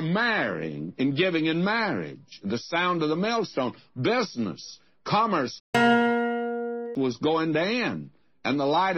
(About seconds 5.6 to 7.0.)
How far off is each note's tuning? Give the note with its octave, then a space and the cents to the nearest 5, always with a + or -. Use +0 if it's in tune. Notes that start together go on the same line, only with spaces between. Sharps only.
A#3 +25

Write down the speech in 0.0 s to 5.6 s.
marrying and giving in marriage. The sound of the millstone. Business. Commerce